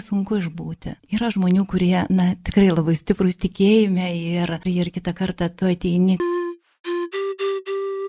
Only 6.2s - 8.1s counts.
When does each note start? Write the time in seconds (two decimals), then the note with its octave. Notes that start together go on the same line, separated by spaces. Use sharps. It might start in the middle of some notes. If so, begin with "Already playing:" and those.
Already playing: F4
6.85 F4
7.12 G4
7.39 G4
7.66 G4